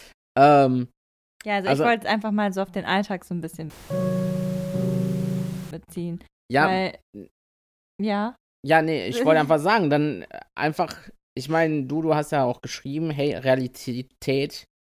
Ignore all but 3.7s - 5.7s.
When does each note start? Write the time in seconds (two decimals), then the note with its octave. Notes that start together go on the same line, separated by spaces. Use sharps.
3.90 C3 D#3 F#3 C#5
4.74 C3 D#3 F#3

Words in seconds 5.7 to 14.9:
beziehen. ja, Weil, ja, ja, nee, ich wollte einfach sagen, dann äh, einfach, ich meine, du, du hast ja auch geschrieben, hey, Realität